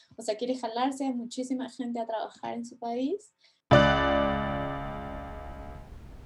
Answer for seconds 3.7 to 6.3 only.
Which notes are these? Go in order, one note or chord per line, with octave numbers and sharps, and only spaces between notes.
C#2 D5 F#6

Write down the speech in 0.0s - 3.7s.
o sea, quiere jalarse a muchísima gente a trabajar en su país.